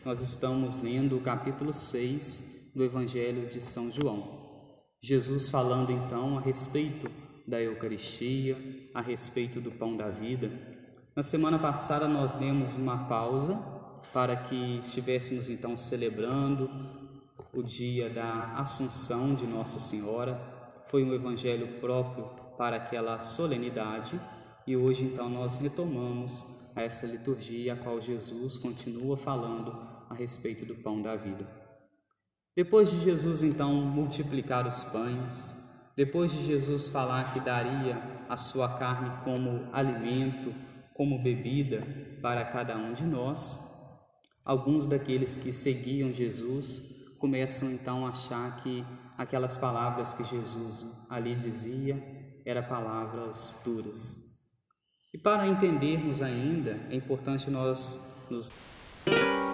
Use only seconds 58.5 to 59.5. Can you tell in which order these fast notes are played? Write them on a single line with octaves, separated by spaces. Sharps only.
G3 A#4 B4 C#4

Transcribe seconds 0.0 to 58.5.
nós estamos lendo o capítulo 6 do Evangelho de São João. Jesus falando então a respeito da Eucaristia, a respeito do pão da vida. Na semana passada nós demos uma pausa para que estivéssemos então celebrando o dia da Assunção de Nossa Senhora. Foi um evangelho próprio para aquela solenidade e hoje então nós retomamos essa liturgia a qual Jesus continua falando a respeito do pão da vida. Depois de Jesus então multiplicar os pães, depois de Jesus falar que daria a sua carne como alimento, como bebida para cada um de nós, alguns daqueles que seguiam Jesus começam então a achar que aquelas palavras que Jesus ali dizia eram palavras duras. E para entendermos ainda, é importante nós nos